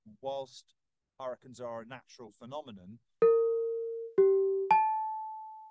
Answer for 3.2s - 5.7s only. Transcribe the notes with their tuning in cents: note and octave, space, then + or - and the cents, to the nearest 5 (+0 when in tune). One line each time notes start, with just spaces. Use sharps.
A#4 -30
G4 -15
A5 -15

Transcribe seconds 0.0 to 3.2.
Whilst hurricanes are a natural phenomenon,